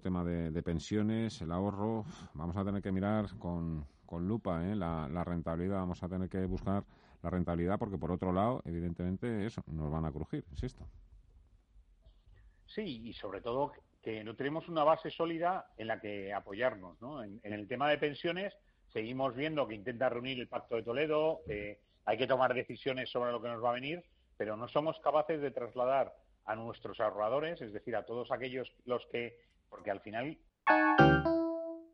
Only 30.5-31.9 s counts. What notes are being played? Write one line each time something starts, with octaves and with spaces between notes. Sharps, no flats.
D#4 F#5 G#5 A5 C#6
D2 E3 C#4 G4 F6 G6
E4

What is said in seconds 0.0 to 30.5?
tema de, pensiones, el ahorro. Vamos a tener que mirar con, con lupa ¿eh? la, la, rentabilidad, vamos a tener que buscar la rentabilidad porque por otro lado, evidentemente, eso, nos van a crujir, insisto. Sí, y sobre todo que no tenemos una base sólida en la que apoyarnos. ¿no? En, el tema de pensiones seguimos viendo que intenta reunir el Pacto de Toledo, hay que tomar decisiones sobre lo que nos va a venir, pero no somos capaces de trasladar a nuestros ahorradores, es decir, a todos aquellos los que, porque al final